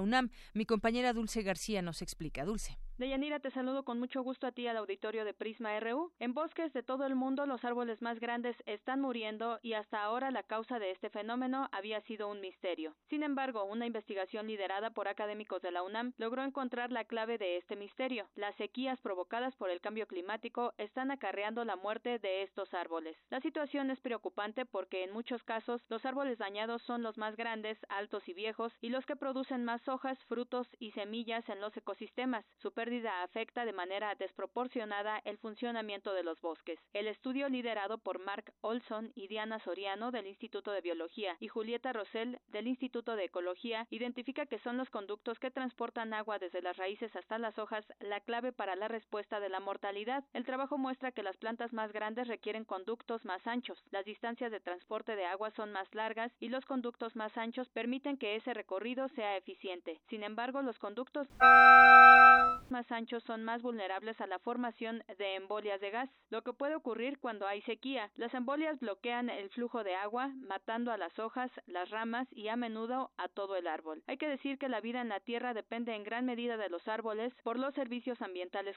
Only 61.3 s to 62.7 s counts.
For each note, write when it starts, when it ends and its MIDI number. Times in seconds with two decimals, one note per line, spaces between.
61.42 62.53 59
61.42 62.53 77
61.42 62.38 79
61.42 62.53 88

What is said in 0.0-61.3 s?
UNAM. Mi compañera Dulce García nos explica. Dulce. Deyanira, te saludo con mucho gusto a ti al auditorio de Prisma RU. En bosques de todo el mundo los árboles más grandes están muriendo y hasta ahora la causa de este fenómeno había sido un misterio. Sin embargo, una investigación liderada por académicos de la UNAM logró encontrar la clave de este misterio. Las sequías provocadas por el cambio climático están acarreando la muerte de estos árboles. La situación es preocupante porque en muchos casos los árboles dañados son los más grandes, altos y viejos y los que producen más hojas, frutos y semillas en los ecosistemas pérdida afecta de manera desproporcionada el funcionamiento de los bosques. El estudio liderado por Mark Olson y Diana Soriano del Instituto de Biología y Julieta Rosell del Instituto de Ecología identifica que son los conductos que transportan agua desde las raíces hasta las hojas la clave para la respuesta de la mortalidad. El trabajo muestra que las plantas más grandes requieren conductos más anchos, las distancias de transporte de agua son más largas y los conductos más anchos permiten que ese recorrido sea eficiente. Sin embargo, los conductos